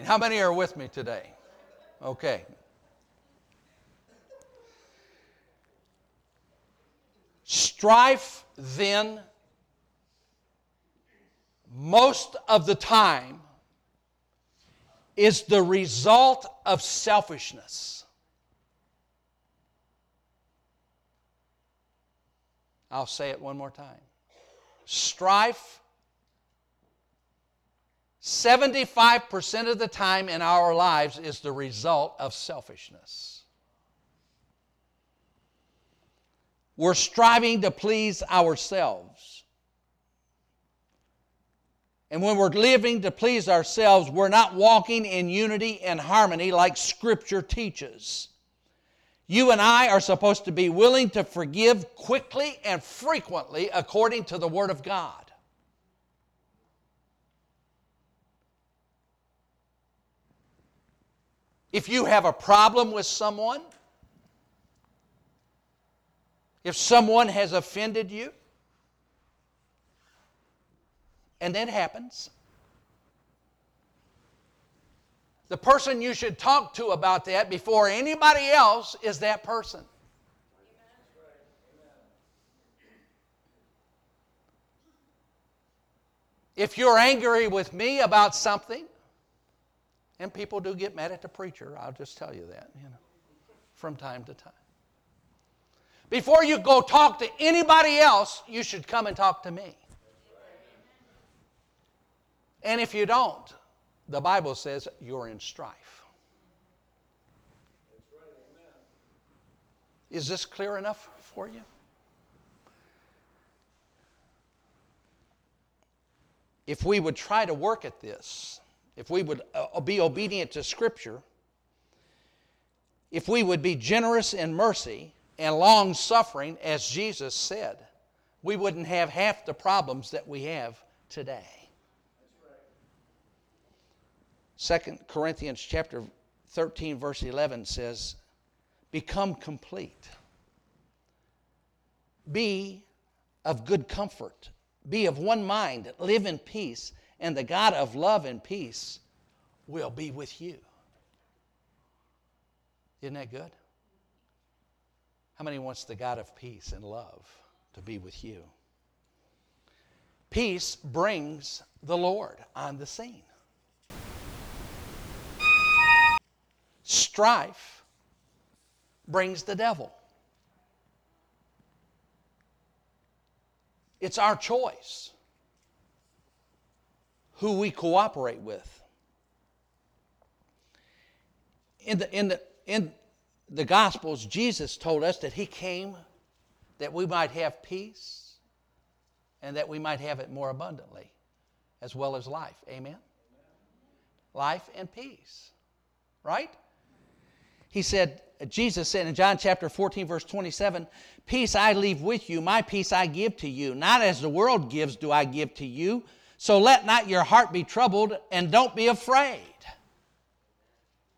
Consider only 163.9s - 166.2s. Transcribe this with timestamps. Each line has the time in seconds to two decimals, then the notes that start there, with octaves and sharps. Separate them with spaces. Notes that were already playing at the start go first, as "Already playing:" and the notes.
165.40 D#6
165.77 A#5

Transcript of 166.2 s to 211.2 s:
Strife brings the devil. It's our choice who we cooperate with in the, in the, in the Gospels, Jesus told us that He came that we might have peace and that we might have it more abundantly, as well as life. Amen? Life and peace, right? He said, Jesus said in John chapter 14, verse 27, Peace I leave with you, my peace I give to you. Not as the world gives, do I give to you. So let not your heart be troubled, and don't be afraid.